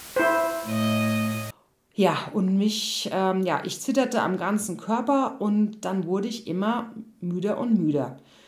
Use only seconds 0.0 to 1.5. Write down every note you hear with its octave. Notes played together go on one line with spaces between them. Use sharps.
E4 C5
A2 D#5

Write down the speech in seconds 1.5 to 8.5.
Ja, und mich, ähm, ja, ich zitterte am ganzen Körper und dann wurde ich immer müder und müder.